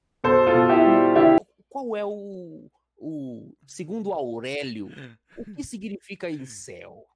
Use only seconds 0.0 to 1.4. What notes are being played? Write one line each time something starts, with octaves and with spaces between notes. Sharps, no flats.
B2 A4 C5
F4 A4
B2
E4 G4
G3
D3 E4 G4